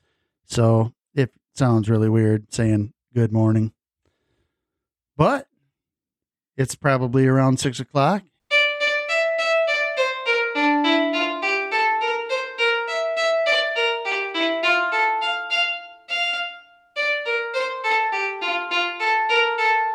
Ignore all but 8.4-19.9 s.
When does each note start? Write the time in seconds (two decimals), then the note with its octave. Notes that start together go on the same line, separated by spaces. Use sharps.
8.51 D5
8.80 D5
9.09 E5
9.39 E5
9.68 D5
9.97 C5
10.26 A#4
10.55 D4
10.84 E4
11.13 F4
11.42 G4
11.72 A4
12.01 A#4
12.30 C5
12.59 A#4
12.88 E5
13.17 E5
13.46 D5
13.76 A#4
14.05 G4
14.34 E4
14.63 F4
14.92 A4
15.21 F5
15.51 F5
16.09 F5
16.96 D5
17.26 A#4
17.54 C5
17.84 A4
18.12 G4
18.42 F4
18.71 F4
19.00 A4
19.29 A#4
19.58 A4